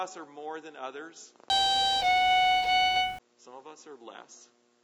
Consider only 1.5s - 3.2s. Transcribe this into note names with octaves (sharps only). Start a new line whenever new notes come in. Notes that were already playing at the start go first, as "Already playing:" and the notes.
Already playing: G5
F#5
F#5